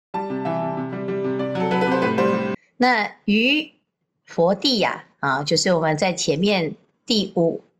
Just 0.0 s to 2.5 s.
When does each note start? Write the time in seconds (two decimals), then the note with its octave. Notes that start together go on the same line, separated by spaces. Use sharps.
0.14 G3 A5
0.30 C3
0.45 E3 E5
0.61 C3
0.77 C3
0.93 G3
1.08 G3
1.24 C3
1.39 C3 D5
1.55 F#3 A4
1.71 F#3 B4
1.81 B4
1.87 C3 C5
2.02 A2 B4
2.18 G3 C5
2.33 G3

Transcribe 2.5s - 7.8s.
那于佛地呀啊，就是我们在前面第五。